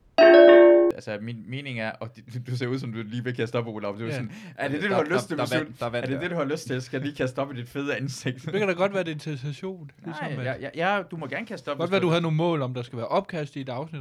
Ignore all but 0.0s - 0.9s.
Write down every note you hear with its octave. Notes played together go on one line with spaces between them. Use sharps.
D4 F4 G#4 E5
D5
D4 F4 G#4